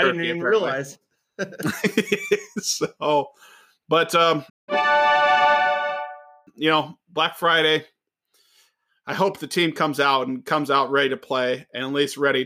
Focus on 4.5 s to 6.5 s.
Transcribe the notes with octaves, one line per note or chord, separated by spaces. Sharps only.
D5 F#5 A5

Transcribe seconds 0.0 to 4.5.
didn't even realize. so, but um,